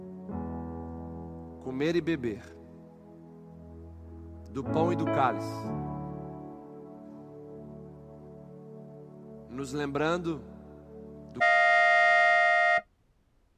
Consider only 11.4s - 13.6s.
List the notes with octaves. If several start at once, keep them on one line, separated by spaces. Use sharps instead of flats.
D#5 F5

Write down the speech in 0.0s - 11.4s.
comer e beber do pão e do cálice, nos lembrando do